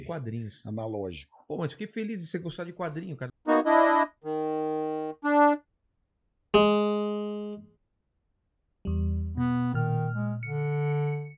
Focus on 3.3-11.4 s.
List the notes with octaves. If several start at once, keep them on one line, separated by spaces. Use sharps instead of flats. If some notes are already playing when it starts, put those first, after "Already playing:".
A#3 B3 D#4 F#4
D4 E4 D#5
D#3
D4
G#3
E2 G3
B2 B3
A#2 D#3 F6
G#3
D3 C#7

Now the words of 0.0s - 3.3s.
Bem quadrinhos. Analógico. Pô, mas fiquei feliz de você gostar de quadrinho, cara.